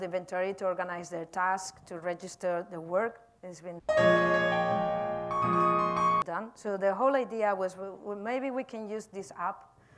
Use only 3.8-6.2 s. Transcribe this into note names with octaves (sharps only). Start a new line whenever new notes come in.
D#5
A#2 F3 G#3 C#5
D#5
C#5
G5
A#2 F3 G#3
C#6
A#2 F3 G#3 D#6
C#6
D#6
C6
C#6